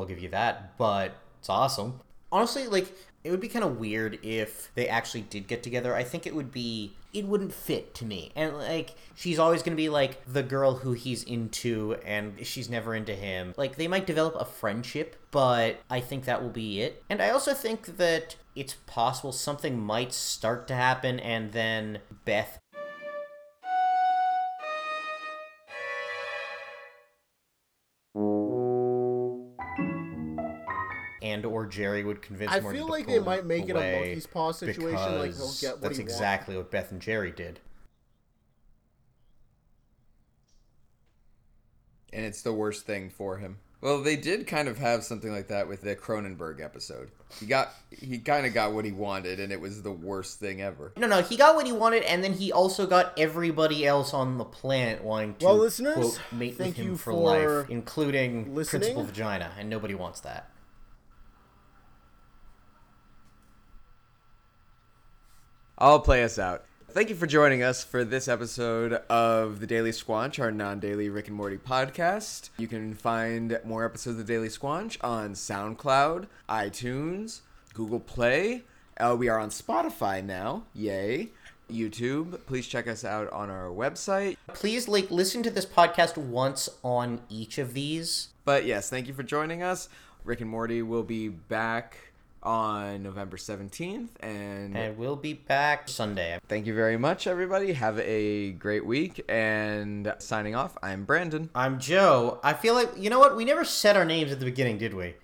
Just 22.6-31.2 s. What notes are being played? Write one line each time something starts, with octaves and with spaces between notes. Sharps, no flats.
D5
F#5
D#5
B4 C#5 D5 E5 G#5
G#2
B2
G5 B5 B6
E3 C#4 E7
D#2
E5
B5 C6 D#6 A#6
A6 C#7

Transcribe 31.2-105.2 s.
and or Jerry would convince I feel like they might make it a monkey's paw situation, like, he'll get what That's he wants. exactly what Beth and Jerry did. And it's the worst thing for him. Well, they did kind of have something like that with the Cronenberg episode. He got he kind of got what he wanted, and it was the worst thing ever. No, no, he got what he wanted, and then he also got everybody else on the planet wanting to Well, listeners, quote, mate thank with him you for, for life, including listening. Principal Vagina, and nobody wants that. I'll play us out. Thank you for joining us for this episode of the Daily Squanch, our non-daily Rick and Morty podcast. You can find more episodes of the Daily Squanch on SoundCloud, iTunes, Google Play. Uh, we are on Spotify now. Yay! YouTube. Please check us out on our website. Please, like, listen to this podcast once on each of these. But yes, thank you for joining us. Rick and Morty will be back on November 17th and And we'll be back Sunday. Thank you very much, everybody. Have a great week. And signing off, I'm Brandon. I'm Joe. I feel like, you know what? We never said our names at the beginning, did we?